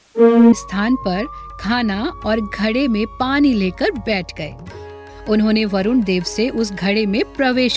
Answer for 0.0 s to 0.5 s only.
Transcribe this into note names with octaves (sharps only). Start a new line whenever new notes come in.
A#3